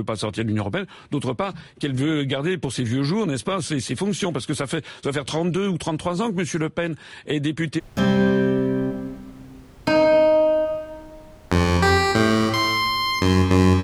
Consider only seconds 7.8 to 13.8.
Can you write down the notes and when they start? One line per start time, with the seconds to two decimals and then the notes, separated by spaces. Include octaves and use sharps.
7.97 C3 G3 C4
9.87 D#4
11.52 F2
11.82 G4
12.15 A2
12.54 C6
13.21 F#2
13.51 F#2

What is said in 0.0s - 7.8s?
pas sortir de l'Union européenne, d'autre part qu'elle veut garder pour ses vieux jours, n'est-ce pas, ses, ses, fonctions, parce que ça fait ça doit faire 32 ou 33 ans que Monsieur Le Pen est député